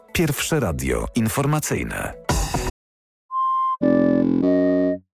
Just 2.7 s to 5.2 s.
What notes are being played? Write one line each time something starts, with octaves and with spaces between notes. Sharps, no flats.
C6
F1 D5
F#2 D#5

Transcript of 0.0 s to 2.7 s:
Pierwsze radio informacyjne.